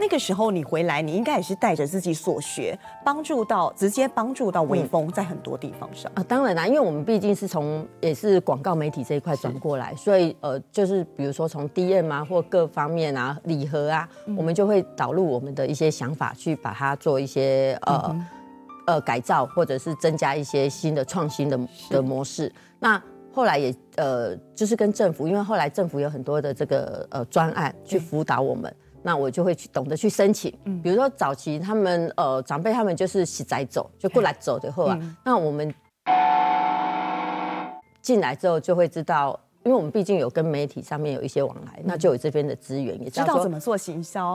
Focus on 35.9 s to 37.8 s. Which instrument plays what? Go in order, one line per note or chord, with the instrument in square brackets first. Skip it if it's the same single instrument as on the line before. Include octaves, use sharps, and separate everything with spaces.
[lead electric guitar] F#2 E3 [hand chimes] F#5 A5